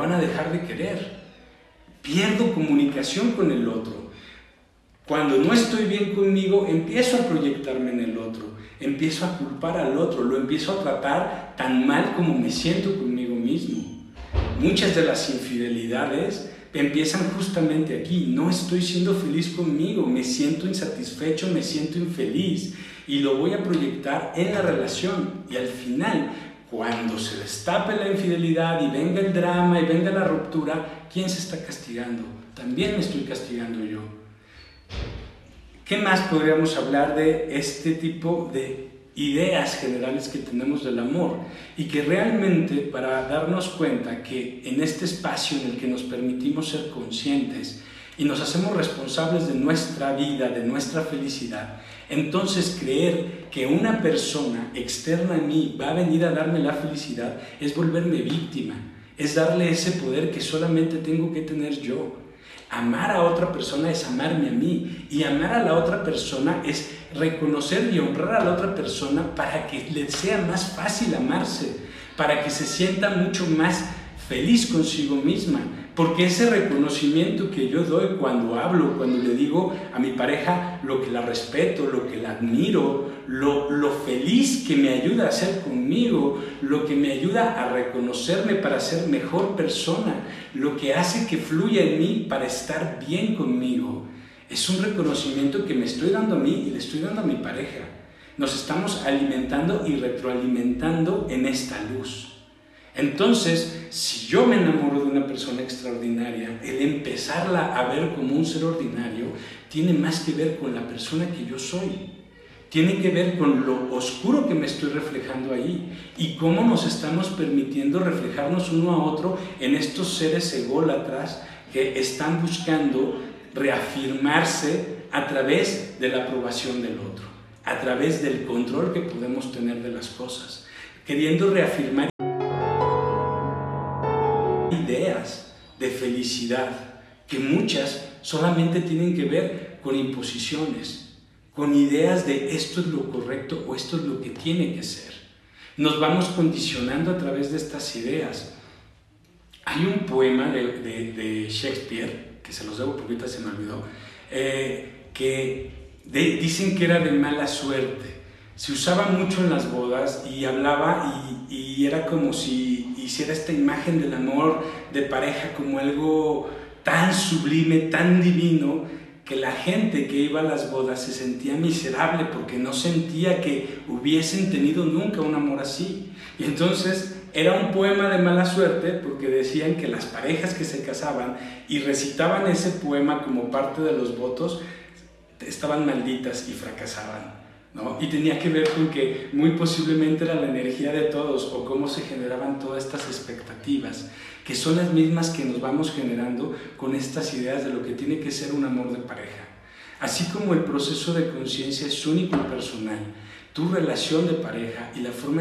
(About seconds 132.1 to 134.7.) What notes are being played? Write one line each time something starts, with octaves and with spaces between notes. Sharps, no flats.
C#3 F#4 F#5
G#4 G#5
F#1
A4 A5
E2 B4 B5
G#3
C#3
F#1
E2 A4 A5
G#4 G#5
G#3
F#4 F#5